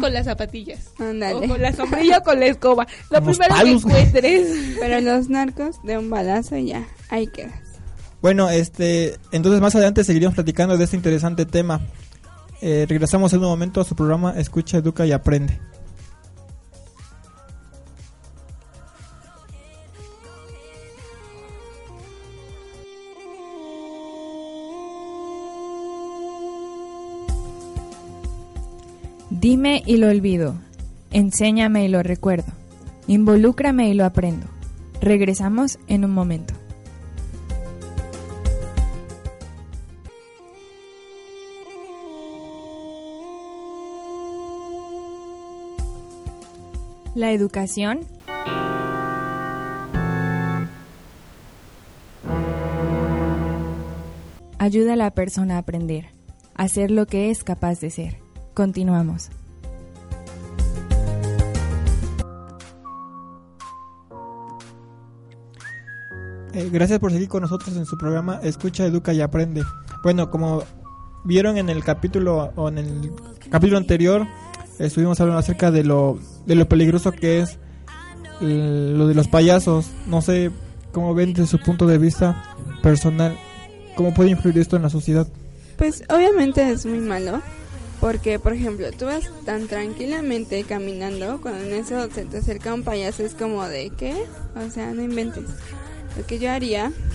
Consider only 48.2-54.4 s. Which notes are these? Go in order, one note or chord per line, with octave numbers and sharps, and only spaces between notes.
D4 F#4 F#5
C3 D#3 F3 F#4 G4
A#2 E3 C4 F#4 A4 C#5 A5
D#2 E3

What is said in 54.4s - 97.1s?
ayuda a la persona a aprender, a ser lo que es capaz de ser. Continuamos. Eh, gracias por seguir con nosotros en su programa Escucha, Educa y Aprende. Bueno, como vieron en el capítulo o en el capítulo anterior, estuvimos hablando acerca de lo, de lo peligroso que es eh, lo de los payasos. No sé cómo ven desde su punto de vista personal, cómo puede influir esto en la sociedad. Pues obviamente es muy malo, porque por ejemplo, tú vas tan tranquilamente caminando, cuando en eso se te acerca un payaso es como de ¿qué? O sea, no inventes. Lo que yo haría,